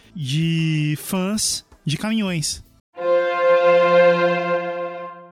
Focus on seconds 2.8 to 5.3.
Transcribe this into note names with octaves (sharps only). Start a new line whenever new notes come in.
F3 F4 C5